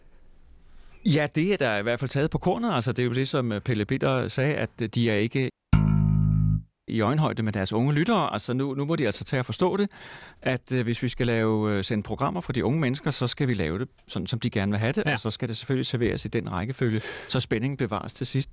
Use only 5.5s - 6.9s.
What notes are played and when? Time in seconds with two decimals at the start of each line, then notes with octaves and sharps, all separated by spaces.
5.73 G#1